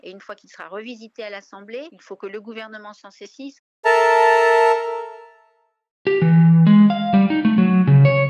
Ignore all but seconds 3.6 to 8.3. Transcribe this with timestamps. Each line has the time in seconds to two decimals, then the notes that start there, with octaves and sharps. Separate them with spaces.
3.85 A4 A#4 E5 A5 A#5
6.07 G4
6.22 E3
6.67 G#3
6.90 F5
7.14 G3
7.30 D#4
7.45 A3
7.58 F#3
7.87 C#3
8.05 C#5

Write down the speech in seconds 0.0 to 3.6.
Et une fois qu'il sera revisité à l'Assemblée, il faut que le gouvernement s'en saisisse,